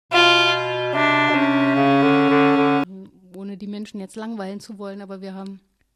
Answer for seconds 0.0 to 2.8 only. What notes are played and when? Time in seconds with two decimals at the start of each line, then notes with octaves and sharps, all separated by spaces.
0.12 B2 F4
0.94 C3 D4
1.29 B2
1.34 C3 C#4
1.75 C#3
2.02 D3
2.30 D3
2.56 D3